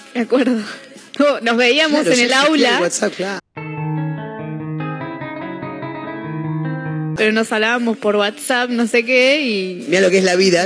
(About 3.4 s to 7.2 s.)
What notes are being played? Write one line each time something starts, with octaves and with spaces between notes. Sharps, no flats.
D#3 A4
D#3
C#4
A3
D#3
D#3
C4 G#4
C#3 E4
C#3 D#4
D#4
F#3 E4
C#3 D#4
C#3 E4
D#4
A3 E4
D#3
D#3
C4
D#3